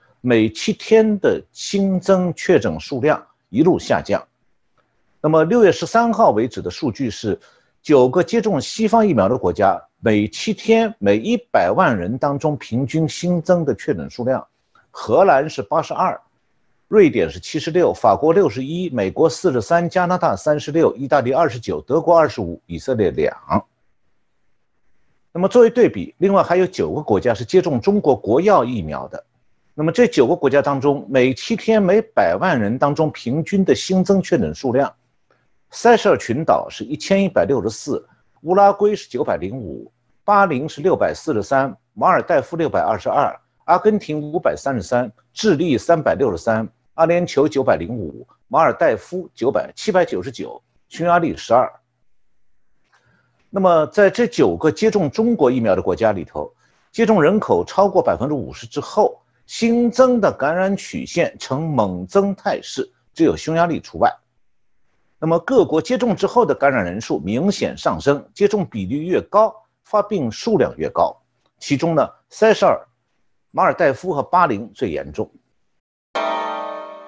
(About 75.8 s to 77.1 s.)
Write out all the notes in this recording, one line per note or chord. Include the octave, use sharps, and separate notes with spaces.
G3 A3 D#4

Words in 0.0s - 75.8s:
每七天的新增确诊数量一路下降。那么六月十三号为止的数据是，九个接种西方疫苗的国家每七天每一百万人当中平均新增的确诊数量，荷兰是八十二，瑞典是七十六，法国六十一，美国四十三，加拿大三十六，意大利二十九，德国二十五，以色列两。那么作为对比，另外还有九个国家是接种中国国药疫苗的。那么这九个国家当中，每七天每百万人当中平均的新增确诊数量，塞舌尔群岛是一千一百六十四，乌拉圭是九百零五，巴林是六百四十三，马尔代夫六百二十二，阿根廷五百三十三，智利三百六十三，阿联酋九百零五，马尔代夫九百七百九十九，匈牙利十二。那么在这九个接种中国疫苗的国家里头，接种人口超过百分之五十之后。新增的感染曲线呈猛增态势，只有匈牙利除外。那么各国接种之后的感染人数明显上升，接种比例越高，发病数量越高。其中呢，塞舌尔、马尔代夫和巴林最严重。